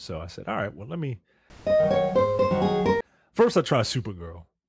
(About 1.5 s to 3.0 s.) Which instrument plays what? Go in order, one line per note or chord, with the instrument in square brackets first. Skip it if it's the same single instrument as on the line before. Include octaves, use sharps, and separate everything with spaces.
[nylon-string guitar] D#5
D#3 F#3
C#5
G#2 C5
C5
D#3 F#3
G#4
A#4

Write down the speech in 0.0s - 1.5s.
So i said all right well let me